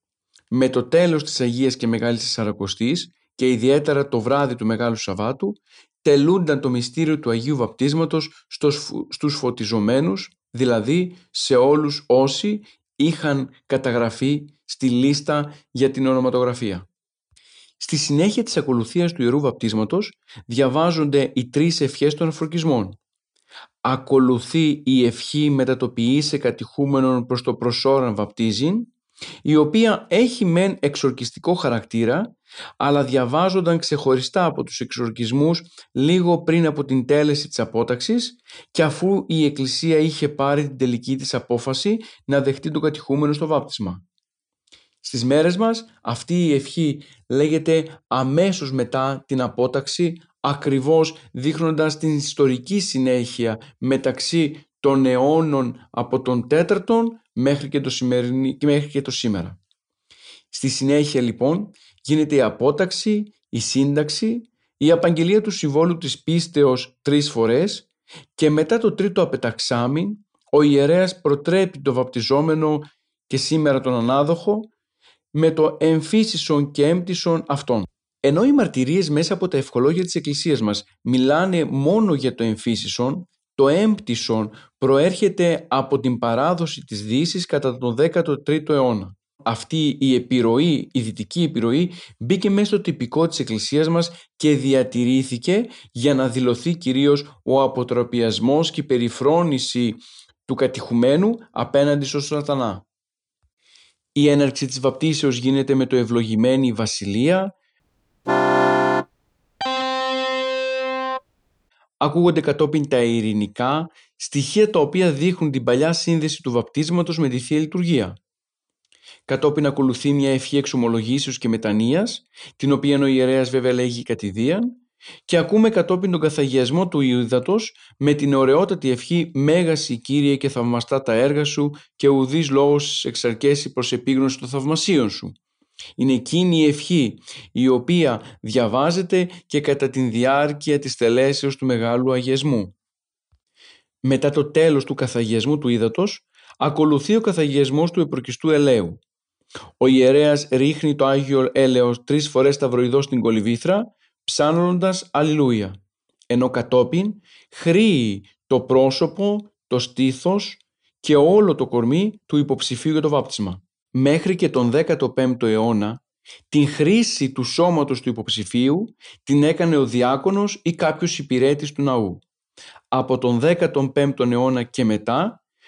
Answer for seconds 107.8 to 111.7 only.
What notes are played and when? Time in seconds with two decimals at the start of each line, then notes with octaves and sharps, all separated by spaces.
108.27 C3 G3 D4 F4
109.61 C5 G5